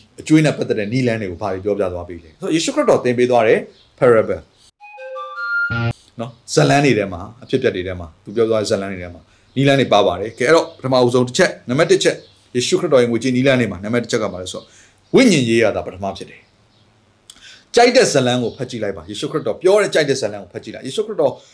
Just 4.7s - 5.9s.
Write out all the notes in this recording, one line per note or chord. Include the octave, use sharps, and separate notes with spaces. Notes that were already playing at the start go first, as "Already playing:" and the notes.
G#5
C5
D6
F6
A#2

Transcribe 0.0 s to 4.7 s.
အကျွေးနဲ့ပတ်သက်တဲ့နီလန်းတွေကိုဘာတွေပြောပြသွားပြီလဲ။ဆိုယေရှုခရစ်တော်သင်ပေးသွားတဲ့ parable